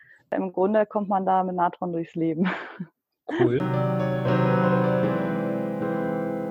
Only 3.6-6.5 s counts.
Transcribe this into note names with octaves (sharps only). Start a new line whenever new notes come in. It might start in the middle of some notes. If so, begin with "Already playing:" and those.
Already playing: C3 D#3 F#3
D5
C#5
C3 D#3 F#3 C5
B4
C5
D5
E3 G#3 C4 D5
E3 G#3 C4